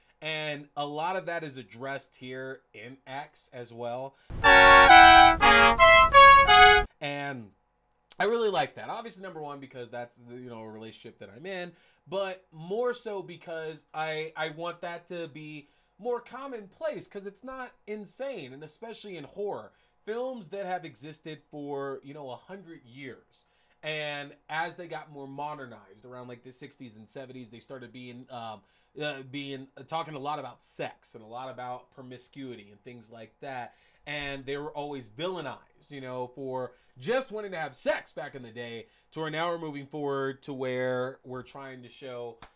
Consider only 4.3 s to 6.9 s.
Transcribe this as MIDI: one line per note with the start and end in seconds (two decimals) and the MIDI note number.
4.44 4.85 61
4.44 4.85 66
4.44 4.85 70
4.44 4.85 73
4.44 4.85 79
4.44 4.85 81
4.88 5.30 64
4.88 5.30 78
4.88 5.30 79
5.41 5.68 58
5.41 5.68 61
5.41 5.68 68
5.80 6.03 76
5.80 6.03 84
6.13 6.40 73
6.47 6.77 68
6.47 6.77 78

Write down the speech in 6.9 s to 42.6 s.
And I really like that. Obviously, number one because that's the you know a relationship that I'm in, but more so because I I want that to be more commonplace because it's not insane, and especially in horror films that have existed for you know a hundred years and as they got more modernized around like the 60s and 70s they started being um, uh, being uh, talking a lot about sex and a lot about promiscuity and things like that. And they were always villainized you know for just wanting to have sex back in the day to where now we're moving forward to where we're trying to show